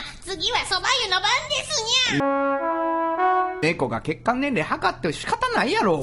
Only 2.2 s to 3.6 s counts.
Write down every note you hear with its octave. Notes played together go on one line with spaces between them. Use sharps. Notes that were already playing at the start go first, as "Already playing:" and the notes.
Already playing: C#4
E4
F#4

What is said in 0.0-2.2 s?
次は蕎麦湯の番ですにゃ。